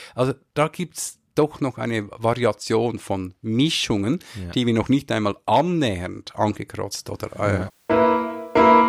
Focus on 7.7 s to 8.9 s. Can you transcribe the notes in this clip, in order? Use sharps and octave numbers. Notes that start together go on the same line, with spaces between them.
A#3 E4 B4
A#3 E4 B4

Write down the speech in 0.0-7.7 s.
Also da gibt's doch noch eine Variation von Mischungen, ja. die wir noch nicht einmal annähernd angekratzt oder äh, ja.